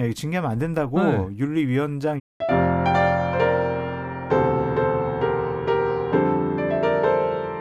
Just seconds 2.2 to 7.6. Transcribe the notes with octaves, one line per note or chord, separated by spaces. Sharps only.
E5
F1 F2 C3 D5 F5
G5
D5 F5
C5
A#4 D5
E1 D2 C3 A4 C5
A4 C5
G4 A#4
G4 A#4
F2 D3 G3 A4 C5
D5
E5
A#4 D5
A4 C5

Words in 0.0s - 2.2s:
이거 징계하면 안 된다고 네. 윤리위원장,